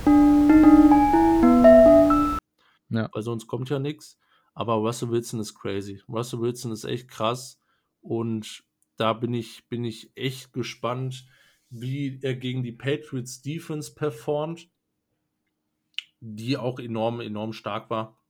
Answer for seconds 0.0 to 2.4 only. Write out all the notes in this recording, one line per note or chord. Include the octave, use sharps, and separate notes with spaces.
D4
D#4
D4
G#5
E4
B3
E5
D4
E6